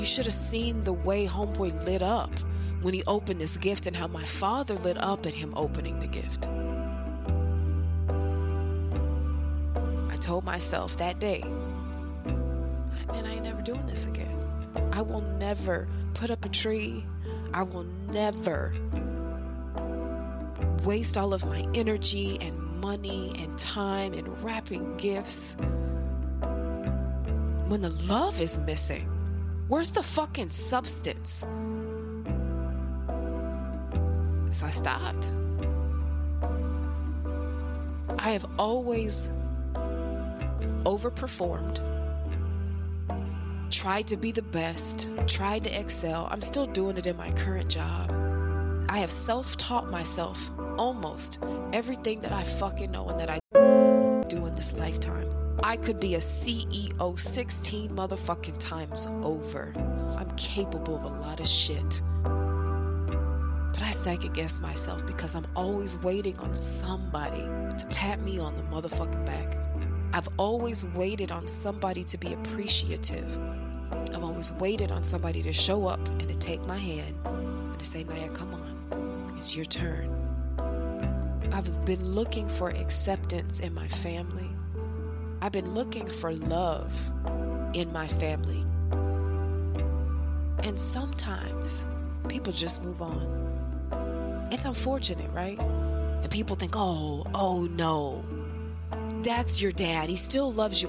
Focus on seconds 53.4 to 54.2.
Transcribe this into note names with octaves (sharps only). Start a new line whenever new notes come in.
A3 C4 C#5